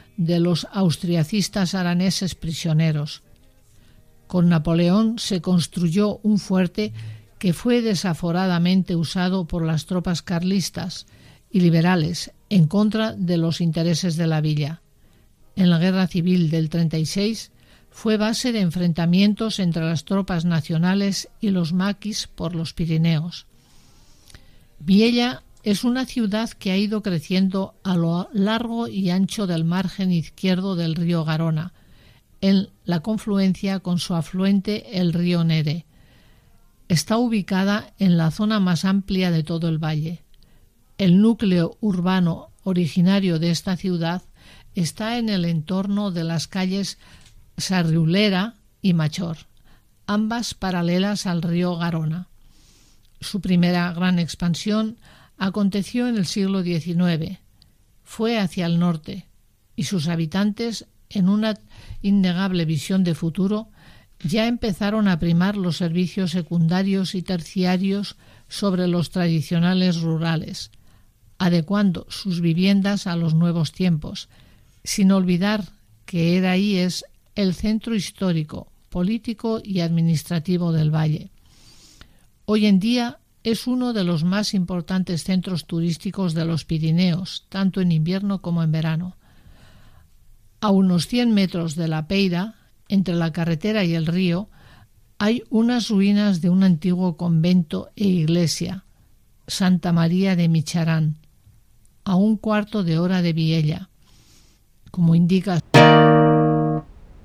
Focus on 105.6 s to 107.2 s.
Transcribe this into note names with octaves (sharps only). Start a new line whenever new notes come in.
D#3 A#3 D5